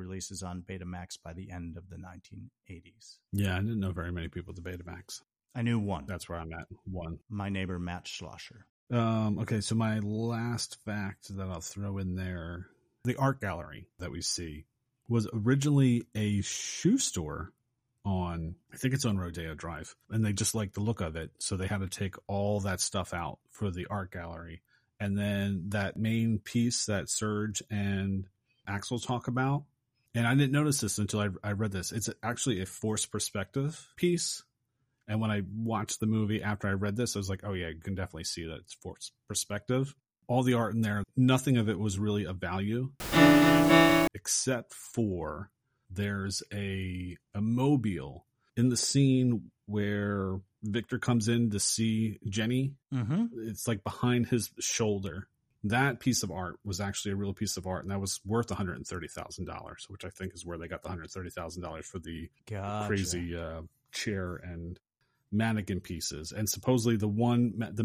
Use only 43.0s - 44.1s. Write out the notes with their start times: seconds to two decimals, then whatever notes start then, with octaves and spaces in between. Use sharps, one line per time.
43.12 C#3 E3 D4
43.67 E3 C#5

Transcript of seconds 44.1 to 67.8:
except for there's a, a mobile in the scene where Victor comes in to see Jenny, mm-hmm. it's like behind his shoulder. That piece of art was actually a real piece of art, and that was worth one hundred and thirty thousand dollars, which I think is where they got the hundred thirty thousand dollars for the gotcha. crazy uh, chair and mannequin pieces. And supposedly the one, the